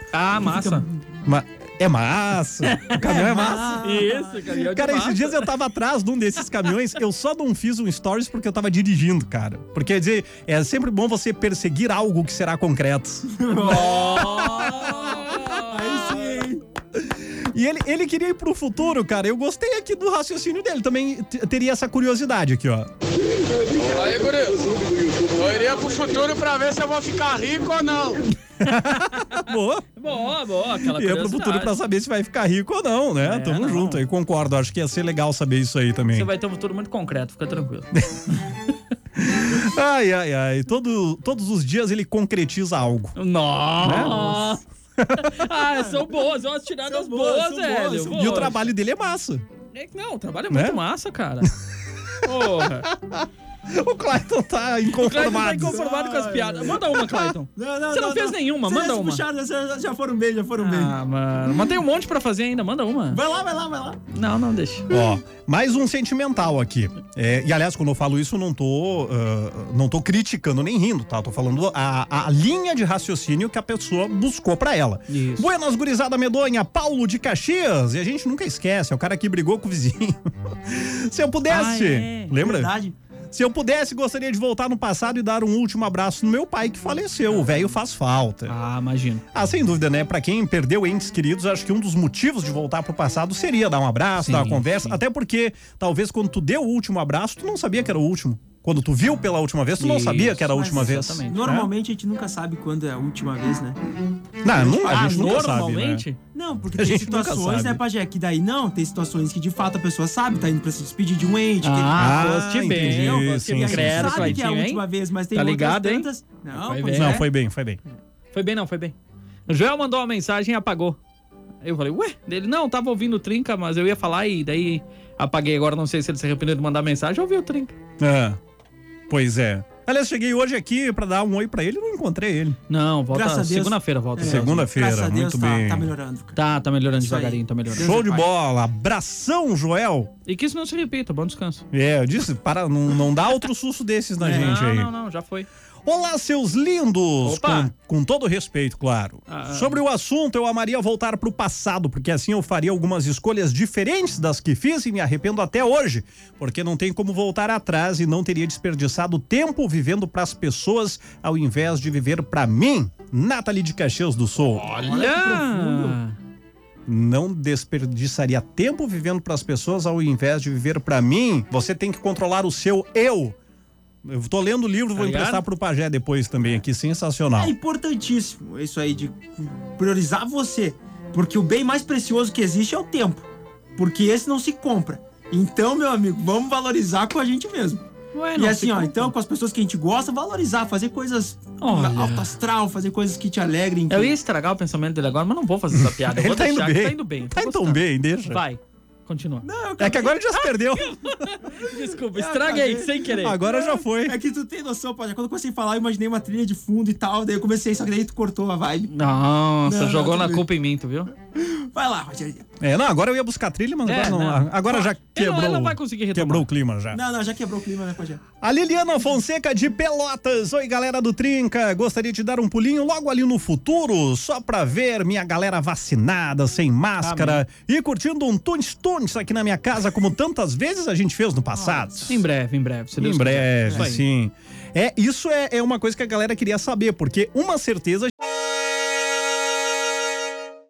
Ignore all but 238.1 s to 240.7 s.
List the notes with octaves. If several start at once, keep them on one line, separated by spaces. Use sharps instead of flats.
C#4 A#4 D#5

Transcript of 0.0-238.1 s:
Ah, massa. Ma- é massa. O caminhão é massa. Isso, caminhão de Cara, esses massa. dias eu tava atrás de um desses caminhões, eu só não fiz um stories porque eu tava dirigindo, cara. Porque, quer dizer, é sempre bom você perseguir algo que será concreto. Aí sim. E ele, ele queria ir pro futuro, cara. Eu gostei aqui do raciocínio dele. Também teria essa curiosidade aqui, ó. Aí, guri, eu iria pro futuro pra ver se eu vou ficar rico ou não. Boa. Boa, boa. Aquela Ia pro curiosidade. futuro pra saber se vai ficar rico ou não, né? É, Tamo não. junto aí, concordo. Acho que ia ser legal saber isso aí também. Você vai ter um futuro muito concreto, fica tranquilo. Ai, ai, ai. Todo, todos os dias ele concretiza algo. Nossa! ah, são boas, são as tiradas boas, boas, são velho. boas, E o trabalho dele é massa. É Não, o trabalho é Né? muito massa, cara. Porra. O Clayton tá O Clayton tá inconformado. inconformado com as piadas. Manda uma, Clayton. Não, não, Você não, fez nenhuma, manda uma. Puxaram, já, foram bem, já foram bem. Ah, mano. Mas tem um monte pra fazer ainda, manda uma. Vai lá, vai lá, vai lá. Não, não, deixa. Ó, mais um sentimental aqui. É, e aliás, quando eu falo isso, eu não tô, ah, não tô criticando nem rindo, tá? Eu tô falando a, a linha de raciocínio que a pessoa buscou pra ela. Isso. Buenas, gurizada medonha, Paulo de Caxias. E a gente nunca esquece, é o cara que brigou com o vizinho. Se eu pudesse, Ah, é. lembra? Verdade. Se eu pudesse, gostaria de voltar no passado e dar um último abraço no meu pai que faleceu. O velho faz falta. Ah, imagino. Ah, sem dúvida, né? Pra quem perdeu entes queridos, acho que um dos motivos de voltar pro passado seria dar um abraço, Sim, dar uma conversa. sim. Até porque, talvez, quando tu deu o último abraço, tu não sabia que era o último. Quando tu viu pela última vez, tu não Isso, sabia que era a Mas, última vez. exatamente. Normalmente a gente nunca sabe quando é a última vez, né? Não, não, a Ah, gente nunca sabe, né? normalmente? Não, porque A tem gente nunca situações, sabe. né, Pajé, que daí não, tem situações que de fato a pessoa sabe, tá indo pra se despedir de um ente. que Ah, Ah, foste entendi, bem, sim, foste sim. ele credo, sabe que é a Claitinho, hein? última vez, mas tem Tá outras ligado, hein? tantas. Não, Foi pois bem. é. Não, foi bem, foi bem. Foi bem, não, foi bem. O Joel mandou uma mensagem e apagou. Aí eu falei, ué? Ele, não, tava ouvindo o Trinca, mas eu ia falar e daí apaguei. Agora não sei se ele se arrependeu de mandar mensagem ou ouviu o Trinca. É. Pois é. Aliás, cheguei hoje aqui pra dar um oi pra ele e não encontrei ele. Não, volta segunda-feira, volta. É, Segunda-feira, muito tá, bem. tá melhorando. cara. Tá, tá melhorando Isso aí. devagarinho, tá melhorando. Show é de pai. bola. Abração, Joel. E que isso não se repita, bom descanso. É, eu disse, para, não, não dá outro susto desses na É. gente não, aí. não, não, já foi. Olá, seus lindos! Opa! Com, com todo respeito, claro. Ah. Sobre o assunto, eu amaria voltar pro passado, porque assim eu faria algumas escolhas diferentes das que fiz e me arrependo até hoje, porque não tem como voltar atrás e não teria desperdiçado tempo vivendo pras pessoas ao invés de viver pra mim. Nathalie de Caxias do Sul. Olha! Não desperdiçaria tempo vivendo pras pessoas ao invés de viver pra mim. Você tem que controlar o seu eu. Eu tô lendo o livro, vou Tá ligado? emprestar pro Pajé depois também aqui, sensacional. É importantíssimo isso aí de priorizar você. Porque o bem mais precioso que existe é o tempo. Porque esse não se compra. Então, meu amigo, vamos valorizar com a gente mesmo. Ué, e não assim, ó, compra. então com as pessoas que a gente gosta, valorizar, fazer coisas Olha. alto astral, fazer coisas que te alegrem. que- Eu ia estragar o pensamento dele agora, mas não vou fazer essa piada. Eu Ele vou tá indo deixar que bem. tá indo bem. tô Tá indo bem, deixa. Vai, continua. É que agora ele já se perdeu. Desculpa, estraguei, sem querer. Agora já foi. É que tu tem noção, pode. Quando eu comecei a falar, eu imaginei uma trilha de fundo e tal. Daí eu comecei, só que daí tu cortou a vibe. Nossa, Não, jogou não, na culpa em mim, tu viu? Vai lá, Rogério. É, não, agora eu ia buscar trilha, mas É, agora não. não. Agora já não- quebrou. ele não vai conseguir retomar. Quebrou o clima já. Não, não, já quebrou o clima, né, Rogério? A Liliana Fonseca de Pelotas. Oi, galera do Trinca. Gostaria de dar um pulinho logo ali no futuro, só pra ver minha galera vacinada, sem máscara e curtindo um Tunes Tunes aqui na minha casa, como tantas vezes a gente fez no passado. Em breve, em breve. Em quiser. breve, aí. sim. É, isso é, é uma coisa que a galera queria saber, porque uma certeza a